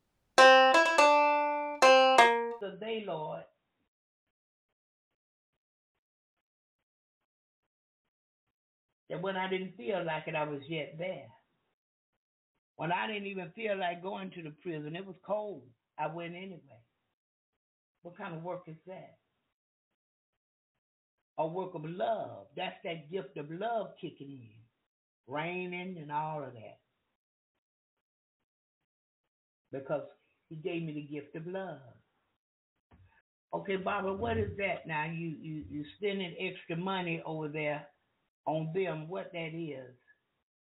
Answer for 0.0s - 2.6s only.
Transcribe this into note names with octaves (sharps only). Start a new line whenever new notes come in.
C4
E4
E4
D4
C4
A#3